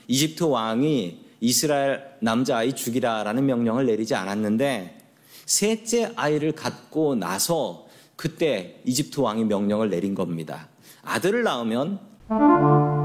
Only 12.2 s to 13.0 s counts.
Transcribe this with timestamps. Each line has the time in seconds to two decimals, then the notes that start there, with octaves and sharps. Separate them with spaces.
12.30 A3
12.39 D4
12.48 F4
12.57 D3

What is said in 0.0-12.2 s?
이집트 왕이 이스라엘 남자아이 죽이라라는 명령을 내리지 않았는데 셋째 아이를 갖고 나서 그때 이집트 왕이 명령을 내린 겁니다. 아들을 낳으면